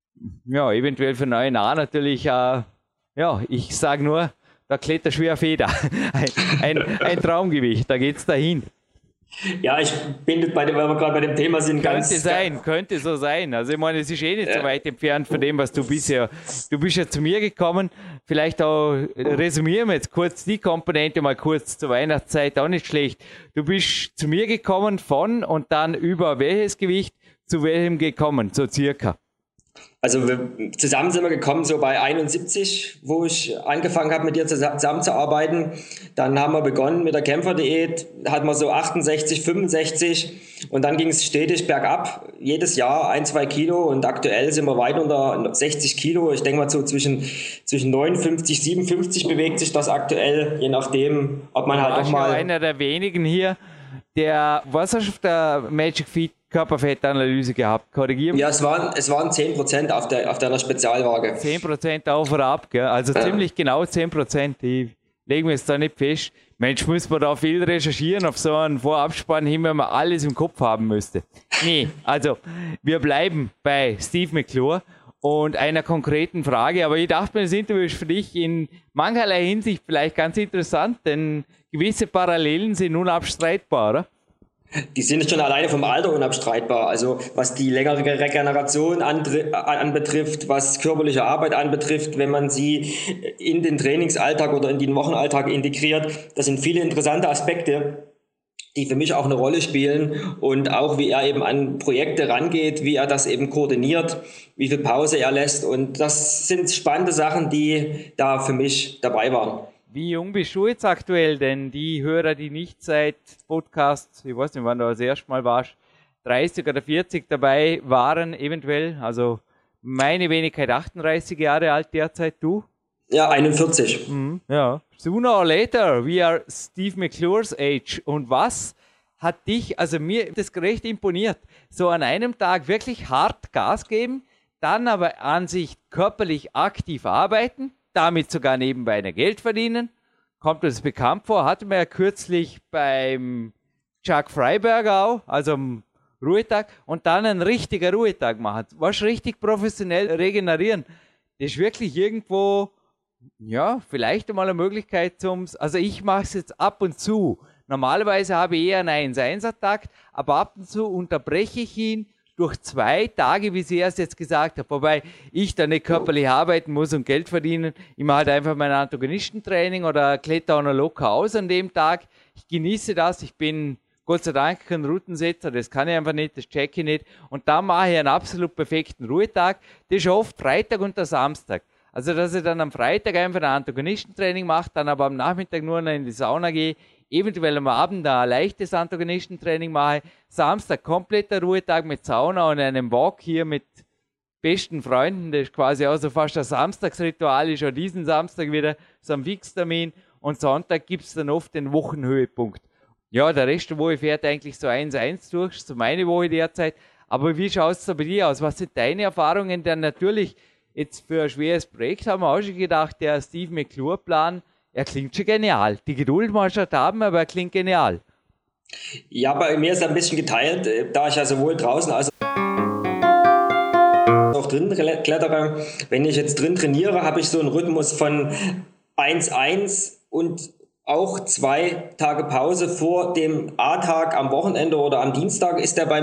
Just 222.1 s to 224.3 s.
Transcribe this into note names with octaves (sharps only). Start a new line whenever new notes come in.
C#4
G3
G#2
F#3
F4
G4
F5
F4
D#5
A#2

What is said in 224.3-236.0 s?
auch drin klettere. Wenn ich jetzt drin trainiere, habe ich so einen Rhythmus von 1-1 und auch zwei Tage Pause vor dem A-Tag am Wochenende oder am Dienstag ist der bei